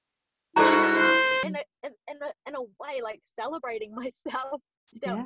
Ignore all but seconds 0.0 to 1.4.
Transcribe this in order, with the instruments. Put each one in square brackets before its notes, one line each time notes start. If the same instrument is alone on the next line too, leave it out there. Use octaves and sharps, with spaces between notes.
[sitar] G2 B2 F#4 [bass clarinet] E4 [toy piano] A4 D5 A#5
[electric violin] C5